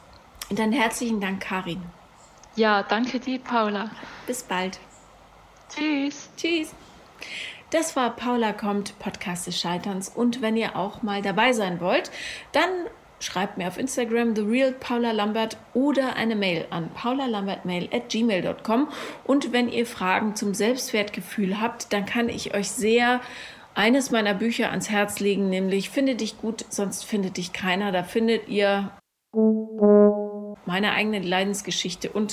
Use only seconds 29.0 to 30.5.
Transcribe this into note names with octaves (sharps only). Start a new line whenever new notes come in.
A3
G#3